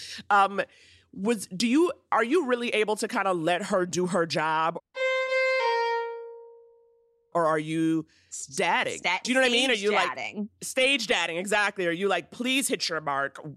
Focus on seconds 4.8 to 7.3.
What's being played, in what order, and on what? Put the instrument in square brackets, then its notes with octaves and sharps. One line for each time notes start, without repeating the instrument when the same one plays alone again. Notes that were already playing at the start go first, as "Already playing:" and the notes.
[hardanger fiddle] C5
C5
A#4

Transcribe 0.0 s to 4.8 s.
Um, was do you are you really able to kind of let her do her job